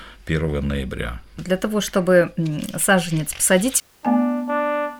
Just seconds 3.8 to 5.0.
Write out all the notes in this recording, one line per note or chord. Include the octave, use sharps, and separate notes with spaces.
A3 B3 D4 G#5
D4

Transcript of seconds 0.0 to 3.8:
1 ноября. Для того, чтобы саженец посадить,